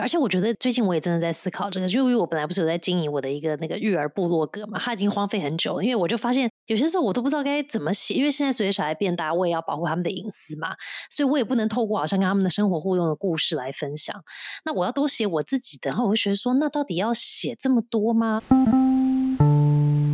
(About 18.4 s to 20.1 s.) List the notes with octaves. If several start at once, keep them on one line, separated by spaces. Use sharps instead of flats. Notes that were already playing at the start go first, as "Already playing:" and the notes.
C4
A3
C4
D3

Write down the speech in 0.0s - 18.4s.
而且我觉得最近我也真的在思考这个，就因为我本来不是有在经营我的一个那个育儿部落格嘛，它已经荒废很久了，因为我就发现。有些时候我都不知道该怎么写，因为现在随着小孩变大，我也要保护他们的隐私嘛，所以我也不能透过好像跟他们的生活互动的故事来分享。那我要多写我自己的，然后我会觉得说，那到底要写这么多吗？